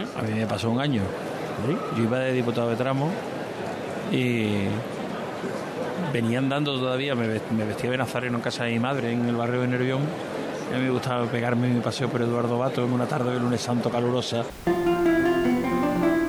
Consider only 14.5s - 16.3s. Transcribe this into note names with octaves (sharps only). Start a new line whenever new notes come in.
F3 F4
F4
F3
E4
C3
F4
C3 B3
C4
F3
D4
F3
E4